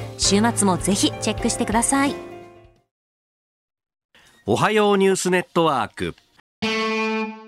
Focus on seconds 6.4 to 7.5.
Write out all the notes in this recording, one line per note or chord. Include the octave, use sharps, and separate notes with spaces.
A3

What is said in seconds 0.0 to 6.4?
週末もぜひチェックしてください。おはようニュースネットワーク。